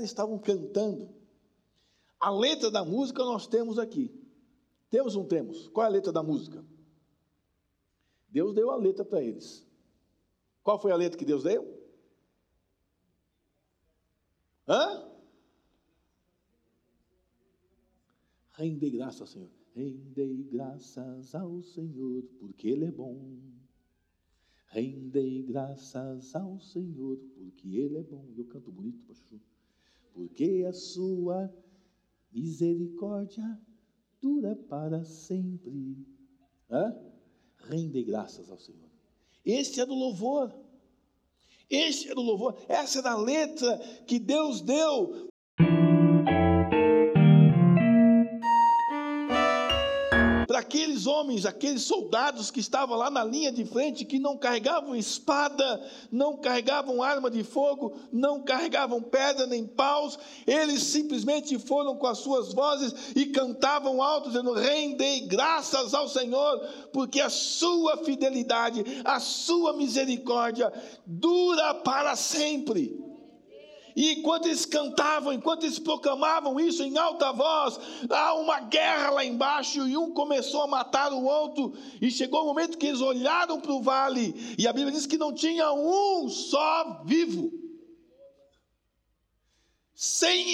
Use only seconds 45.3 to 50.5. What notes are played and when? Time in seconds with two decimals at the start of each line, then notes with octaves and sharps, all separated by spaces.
45.60 E3 F3 D4 E4
46.27 F2 E4 A4 C#5 E5 G5
46.72 A3 D#4 A#4 A5
47.15 D#3 G3 A#3 A#4
47.49 C#3 F3
47.77 A#3 E5
48.42 A#5
48.90 D4
49.30 B3 D5 E5
49.70 C#5 F7
50.12 D#1 A#1 G#6